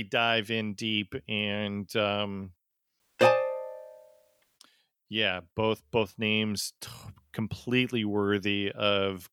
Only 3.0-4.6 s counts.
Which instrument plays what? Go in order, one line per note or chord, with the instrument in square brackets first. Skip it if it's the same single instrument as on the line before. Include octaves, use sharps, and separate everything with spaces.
[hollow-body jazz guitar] C5 D5 D#5 F5 G#5 A5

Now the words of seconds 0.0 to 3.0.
dive in deep and um